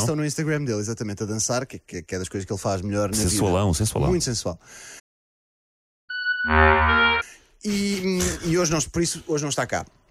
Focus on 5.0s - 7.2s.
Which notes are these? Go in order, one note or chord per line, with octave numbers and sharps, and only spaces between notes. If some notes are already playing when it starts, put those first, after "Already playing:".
F#6
D#2
A#4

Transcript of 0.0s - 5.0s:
estão no Instagram dele, exatamente, a dançar, que, que- que é das coisas que ele faz melhor na Sensualão, vida. sensualão. Muito sensual.